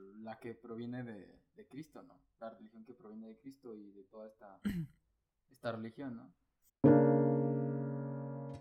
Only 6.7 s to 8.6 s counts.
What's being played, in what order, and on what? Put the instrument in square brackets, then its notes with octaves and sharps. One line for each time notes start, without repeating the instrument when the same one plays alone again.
[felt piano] C#3 A#3 D4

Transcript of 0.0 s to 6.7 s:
la que proviene de, de Cristo, ¿no? La religión que proviene de Cristo y de toda esta, esta religión, ¿no?